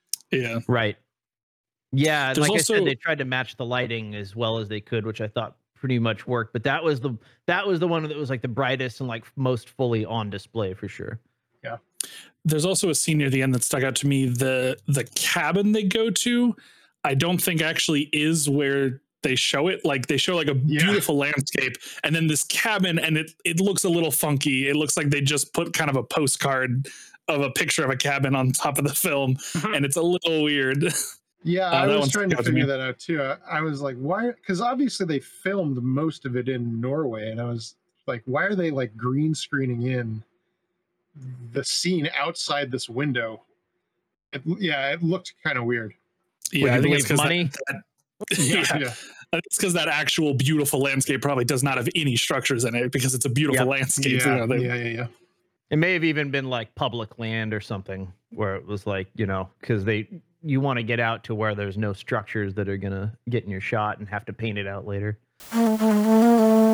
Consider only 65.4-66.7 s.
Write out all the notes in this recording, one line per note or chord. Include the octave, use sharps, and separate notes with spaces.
A#3
A3
A3
G#3
A3
A#3
A3